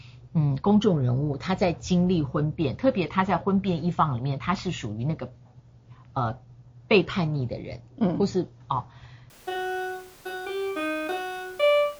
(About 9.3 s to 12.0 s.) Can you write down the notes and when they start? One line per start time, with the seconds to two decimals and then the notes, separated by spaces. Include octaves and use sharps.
9.48 F#4
10.26 F#4
10.46 G4
10.76 D#4
11.09 F#4
11.60 D5